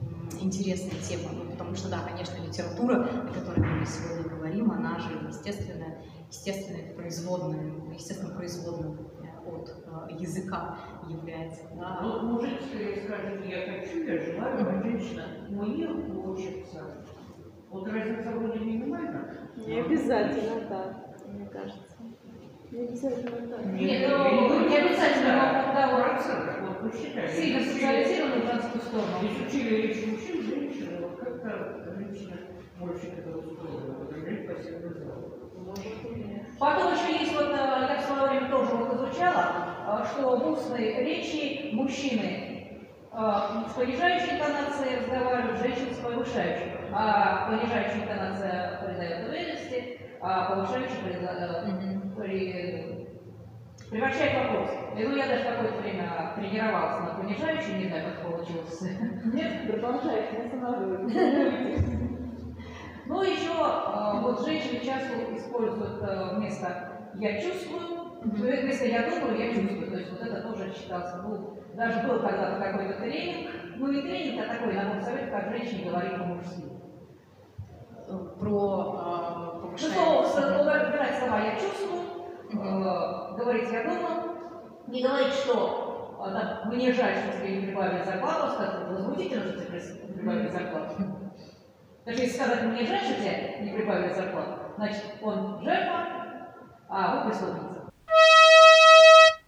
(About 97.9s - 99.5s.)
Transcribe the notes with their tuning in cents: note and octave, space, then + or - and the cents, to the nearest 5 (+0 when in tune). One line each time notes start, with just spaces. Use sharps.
E5 -45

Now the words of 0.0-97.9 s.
интересная тема, ну, потому что, да, конечно, литература, о которой мы сегодня говорим, она же естественная, естественная производная, естественно, производная от э, языка является. Да. Ну, мужик скажет, я хочу, я желаю, а женщина, мне хочется. Вот разница вроде минимальна. Не обязательно, да, мне кажется. Не обязательно, да. Нет, ну, не обязательно, но когда вот процентов, вот посчитай. сильно социализированы в женскую сторону. Изучили речь мужчин, женщин, вот как-то женщина больше к этому склонна, употреблять пассивный. Потом еще есть, вот э, я в свое время тоже вот изучала, э, что в устной речи мужчины э, с понижающей интонацией разговаривают, женщины с повышающей. А понижающая интонация придает уверенности, а повышающая придает- при- превращает вопрос. И ну я даже какое-то время тренировалась на понижающей, не знаю, как получилось. Нет, продолжайте, не останавливайтесь. Ну, еще э, вот женщины часто используют э, вместо «я чувствую», э, вместо «я думаю», «я чувствую». То есть вот это тоже считался, ну, даже был когда-то какой-то тренинг, ну не тренинг, а такой набор советов, как женщине говорить по-мужски. Про э, Ну, повышение- слово, выбирать слова «я чувствую», э, говорить «я думаю», не говорить, что э, там, «мне жаль, что тебе не прибавили зарплату», сказать, возмутительно, что тебе прибавили зарплату. Даже если сказать, мне жаль, что тебе не прибавили зарплату, значит, он жертва, а вы преступница.